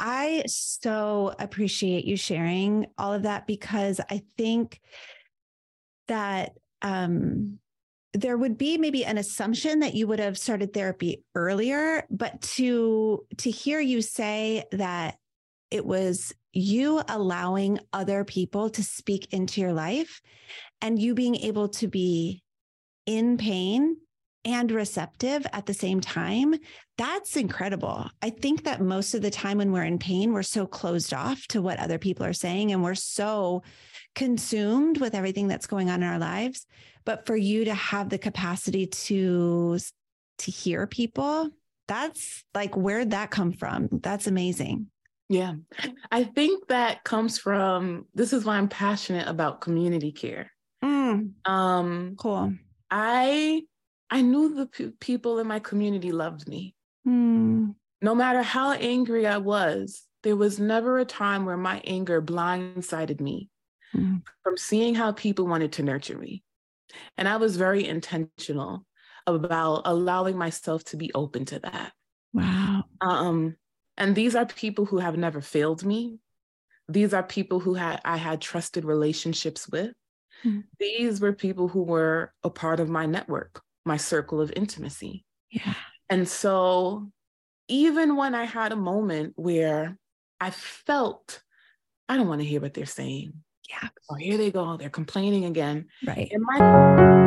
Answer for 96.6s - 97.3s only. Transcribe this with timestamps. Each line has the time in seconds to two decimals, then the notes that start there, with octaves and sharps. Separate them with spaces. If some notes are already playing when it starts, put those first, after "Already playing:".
Already playing: F#2 G#4
96.73 C#3
96.98 F#2 F#4